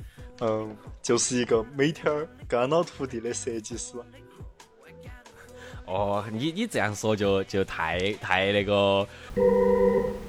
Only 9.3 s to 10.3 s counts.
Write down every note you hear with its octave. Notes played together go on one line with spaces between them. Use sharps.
G3 A#4 B4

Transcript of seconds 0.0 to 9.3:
嗯，就是一个每天儿跟老徒弟的设计师。哦，你你这样说就就太太那个